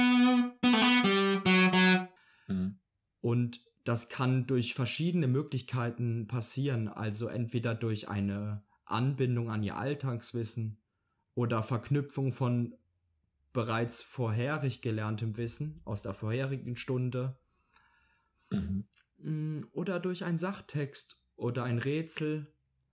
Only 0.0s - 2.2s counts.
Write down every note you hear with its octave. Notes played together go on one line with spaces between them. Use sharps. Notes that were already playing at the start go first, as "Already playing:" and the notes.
Already playing: B3
B3
A3
B3
G3
F#3
F#3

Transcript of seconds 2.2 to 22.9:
Mhm. Und das kann durch verschiedene Möglichkeiten passieren, also entweder durch eine Anbindung an ihr Alltagswissen oder Verknüpfung von bereits vorherig gelerntem Wissen aus der vorherigen Stunde mhm. Mm, oder durch einen Sachtext oder ein Rätsel.